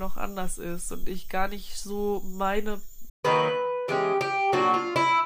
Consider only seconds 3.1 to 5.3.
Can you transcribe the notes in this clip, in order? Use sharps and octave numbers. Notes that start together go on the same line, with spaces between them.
D#3 F#3 A#3 D#4 B4
E3 G#3 C#4 G4
G4
A#2 F#3 A#3 D4 F#4
F4
E4